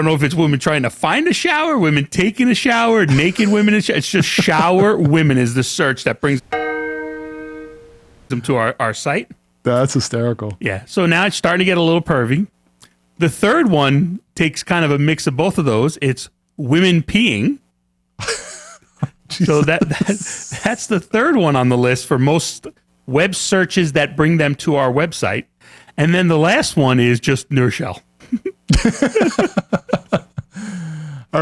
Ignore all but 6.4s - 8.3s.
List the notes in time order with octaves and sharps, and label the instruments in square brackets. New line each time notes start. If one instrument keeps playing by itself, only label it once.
[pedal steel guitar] D#4 [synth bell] A#4 [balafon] F#5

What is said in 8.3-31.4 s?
them to our, our site. That's hysterical. Yeah. So now it's starting to get a little pervy. The third one takes kind of a mix of both of those. It's women peeing. So that, that that's the third one on the list for most web searches that bring them to our website. And then the last one is just New Rochelle. All